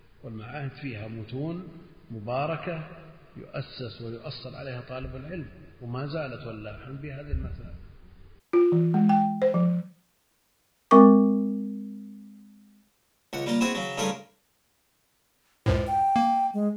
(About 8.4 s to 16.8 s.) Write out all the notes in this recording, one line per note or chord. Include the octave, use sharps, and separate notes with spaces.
F4
E3
G#3
G5
C5
F3
G#3 C4 A#4 C#6 D6
C#2 F#5
G3 A#3 F4
B3 C4 E4 F#4 G#4
C#3 F#3
G2 C#3 A3 F4 G#4 A#4
C#2 F#2 A2 C5
G5
A#3
G#3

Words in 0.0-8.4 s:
والمعاهد فيها متون مباركة يؤسس ويؤصل عليها طالب العلم وما زالت ولاحا بهذه المثابة